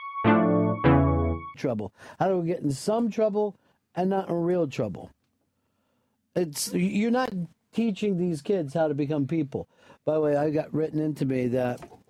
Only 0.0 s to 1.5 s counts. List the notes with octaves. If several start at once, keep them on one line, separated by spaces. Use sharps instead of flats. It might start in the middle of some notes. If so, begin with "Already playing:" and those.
Already playing: C#6
A2 F3 A3 D4
E2 C#3 E3